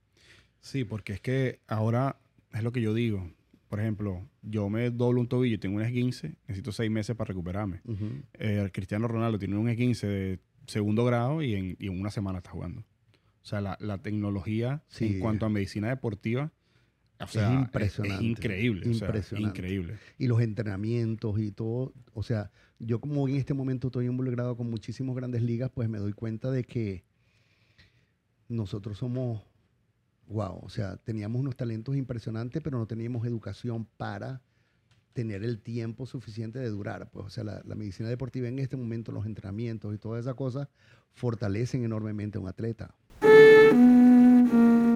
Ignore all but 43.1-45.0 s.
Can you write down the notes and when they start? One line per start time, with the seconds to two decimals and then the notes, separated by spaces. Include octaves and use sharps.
43.25 A4
43.75 B3
44.48 A#3